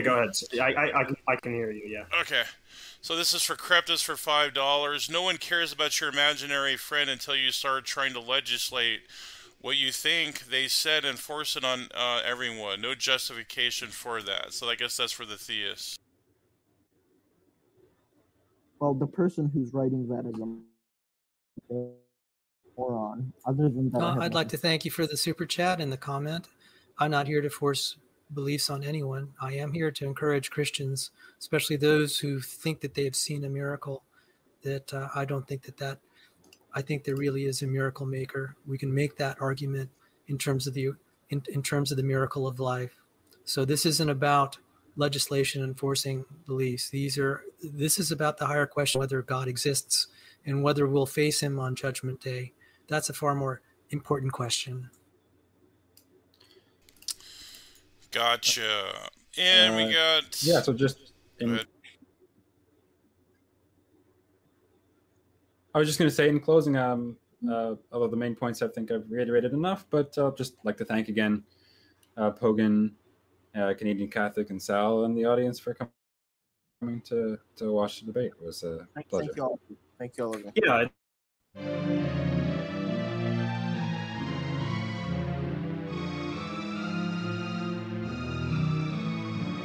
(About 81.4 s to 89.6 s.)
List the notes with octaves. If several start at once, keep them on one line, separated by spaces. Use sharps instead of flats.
G2 D3 F3 C5 D5
E2 C#3 F3 C#5 D#5
G2 E3 D5 E5
A#2 F3 D5 E5
A#2 F3 G5 A5
A2 E3 G#5 A#5
F2 C#3 E3 A#5 C6
A2 F3 B5 C#6
E2 C#3 F3
G2 E3
F2 D3 F3 C#6 D#6
G#2 E3 D6 E6
G#2 F3 D#6 F6
A2 F3
A2 F3
E2 B2 D#6 F6
F#2 D#3 D6 E6
A2 E3 C#6 D#6
F#2 D3 F3 C#6 D#6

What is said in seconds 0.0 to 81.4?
Yeah, you. go ahead. I, I, I, can- I can hear you. Yeah. Okay. So this is for Kreptis for five dollars. No one cares about your imaginary friend until you start trying to legislate what you think they said and force it on uh, everyone. No justification for that. So I guess that's for the theists. Well, the person who's writing that is a moron. Other than that, Uh, I'd like to thank you for the super chat and the comment. I'm not here to force beliefs on anyone. I am here to encourage Christians, especially those who think that they have seen a miracle. That uh, I don't think that that. I think there really is a miracle maker. We can make that argument in terms of the in, in terms of the miracle of life. So this isn't about legislation enforcing beliefs. These are this is about the higher question whether God exists and whether we'll face him on judgment day. That's a far more important question. Gotcha. And we Uh, got Yeah. So just in, ahead. I was just going to say in closing, um, uh, although the main points I think I've reiterated enough, but uh, just like to thank again uh, Pogan, uh, Canadian Catholic, and Sal and the audience for com- coming to, to watch the debate. It was a Thank, pleasure. thank you all. Thank you all again. Yeah, I'd